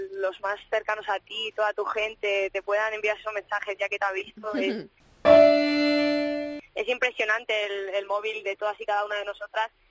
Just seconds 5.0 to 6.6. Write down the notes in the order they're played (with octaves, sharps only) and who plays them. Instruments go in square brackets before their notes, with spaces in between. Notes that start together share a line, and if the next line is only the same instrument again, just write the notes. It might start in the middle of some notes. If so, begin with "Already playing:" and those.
[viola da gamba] D4 [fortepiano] D5 E5